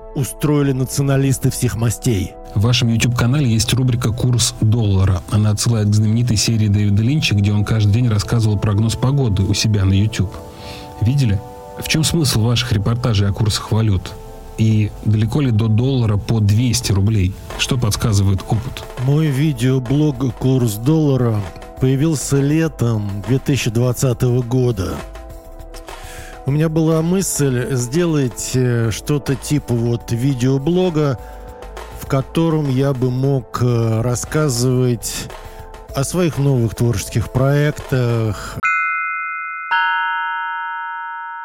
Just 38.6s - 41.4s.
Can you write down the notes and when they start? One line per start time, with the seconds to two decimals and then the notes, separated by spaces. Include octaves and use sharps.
38.63 E6 F#6 C7 D#7
39.71 A#5 E6 F#6 G#6 F7 G7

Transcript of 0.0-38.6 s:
устроили националисты всех мастей. В вашем YouTube-канале есть рубрика «Курс доллара». Она отсылает к знаменитой серии Дэвида Линча, где он каждый день рассказывал прогноз погоды у себя на YouTube. Видели? В чем смысл ваших репортажей о курсах валют? И далеко ли до доллара по 200 рублей? Что подсказывает опыт? Мой видеоблог «Курс доллара» появился летом 2020 года. У меня была мысль сделать э, что-то типа вот видеоблога, в котором я бы мог э, рассказывать о своих новых творческих проектах,